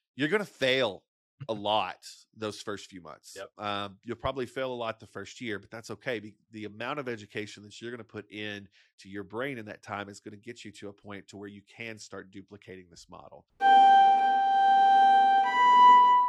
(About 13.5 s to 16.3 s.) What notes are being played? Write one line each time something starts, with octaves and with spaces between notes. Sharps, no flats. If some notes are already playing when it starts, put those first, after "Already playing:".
G5
G5
B5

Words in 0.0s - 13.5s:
you're going to fail a lot those first few months. Yep. Um, you'll probably fail a lot the first year, but that's okay. Be- the amount of education that you're going to put in to your brain in that time is going to get you to a point to where you can start duplicating this model.